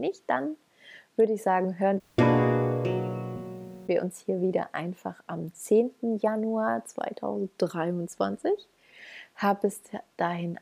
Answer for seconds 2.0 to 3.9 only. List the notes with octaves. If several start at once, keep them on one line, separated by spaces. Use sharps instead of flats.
B2 A#3 D4 F#4 G#4 B4
F#3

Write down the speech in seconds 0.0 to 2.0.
nicht, dann würde ich sagen, hören